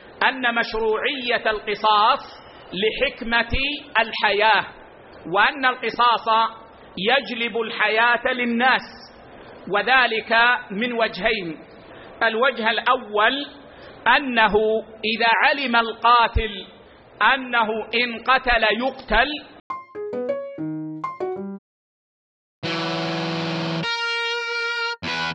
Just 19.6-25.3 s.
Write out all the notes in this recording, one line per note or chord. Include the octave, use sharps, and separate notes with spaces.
C6
G#4
B3
C#5
D#3
C6
F#4
G3
E3 F#3
A#4
E2 B4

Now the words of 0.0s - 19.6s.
أن مشروعية القصاص لحكمة الحياة وأن القصاص يجلب الحياة للناس وذلك من وجهين. الوجه الأول أنه إذا علم القاتل أنه إن قتل يقتل